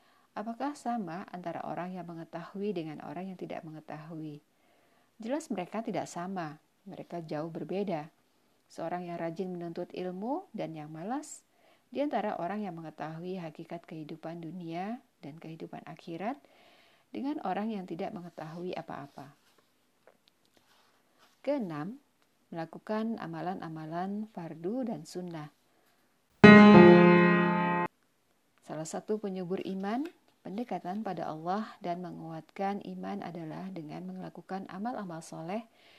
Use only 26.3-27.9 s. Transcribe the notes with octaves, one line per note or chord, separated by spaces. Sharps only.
G#3
F3